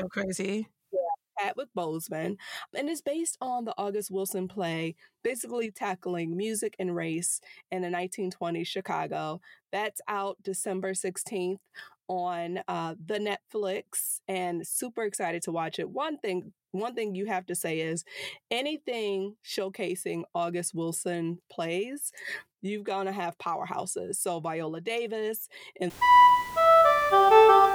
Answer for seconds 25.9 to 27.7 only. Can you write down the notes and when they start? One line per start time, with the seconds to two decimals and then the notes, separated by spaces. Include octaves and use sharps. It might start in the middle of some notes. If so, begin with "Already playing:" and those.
26.02 B5
26.56 E5
26.84 D5
27.12 G4
27.30 A4
27.48 G4